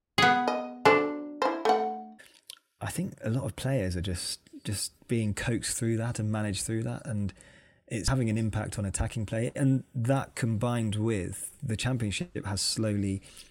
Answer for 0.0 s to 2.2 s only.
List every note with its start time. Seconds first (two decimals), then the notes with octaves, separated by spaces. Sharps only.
0.18 B3 G#4
0.48 D#5
0.85 F#3 D4 A4 C5
1.42 E4 C5
1.65 A3 F#5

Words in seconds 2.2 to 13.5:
I think a lot of players are just just being coaxed through that and managed through that, and it's having an impact on attacking play, and that combined with the championship has slowly.